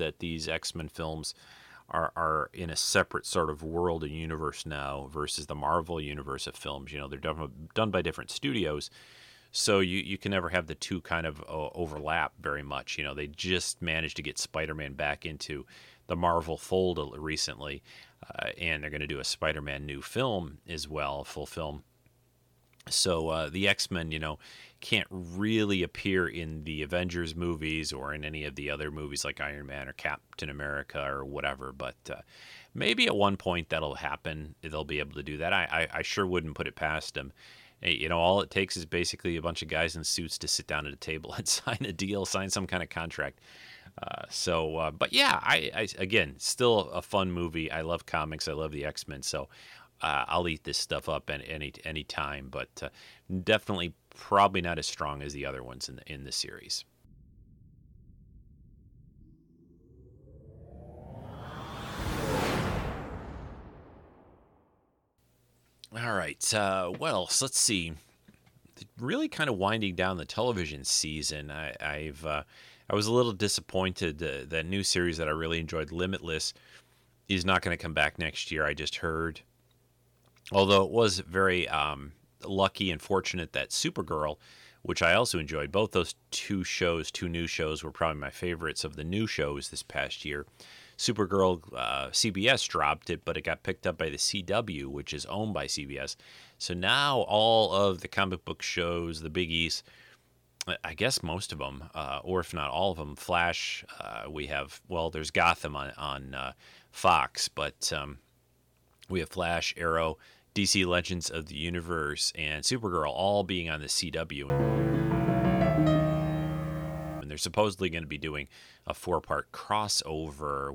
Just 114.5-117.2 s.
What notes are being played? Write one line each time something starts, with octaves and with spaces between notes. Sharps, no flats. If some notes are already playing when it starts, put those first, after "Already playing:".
Already playing: C#2 B4
A2
E3
E3
B1
B1
B1
D#2 E5
D#3
D#5
D#3